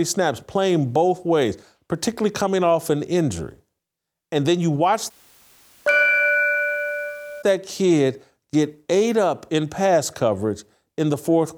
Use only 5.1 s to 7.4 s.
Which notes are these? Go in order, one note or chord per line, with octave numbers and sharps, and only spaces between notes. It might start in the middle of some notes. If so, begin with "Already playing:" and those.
D5 F#6 D7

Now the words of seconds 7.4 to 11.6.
that kid get ate up in pass coverage in the fourth